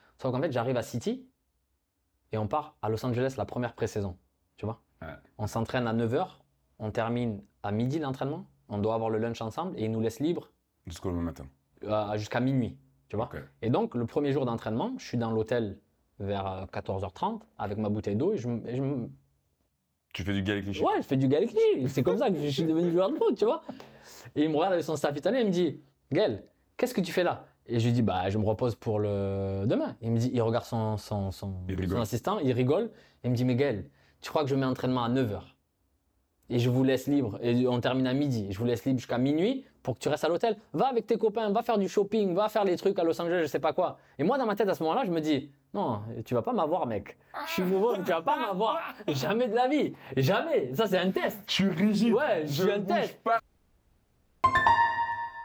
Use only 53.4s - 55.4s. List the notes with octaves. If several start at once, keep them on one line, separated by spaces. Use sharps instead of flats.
C6
A6
A#5